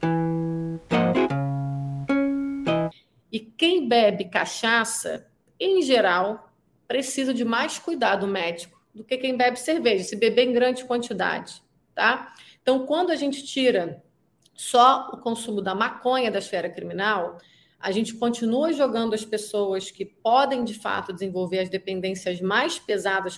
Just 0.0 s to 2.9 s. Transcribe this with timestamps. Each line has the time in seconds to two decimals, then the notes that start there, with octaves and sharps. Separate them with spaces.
0.03 E3
0.91 G#2 F3 A#3 C5 D#5 F#5
1.15 C4 E4 F#4 G#4
1.30 C#3
2.09 C#4
2.67 E3 E4 D#5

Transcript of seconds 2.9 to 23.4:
E quem bebe cachaça em geral, precisa de mais cuidado médico do que quem bebe cerveja, se beber em grande quantidade, tá? Então, quando a gente tira só o consumo da maconha da esfera criminal, a gente continua jogando as pessoas que podem, de fato, desenvolver as dependências mais pesadas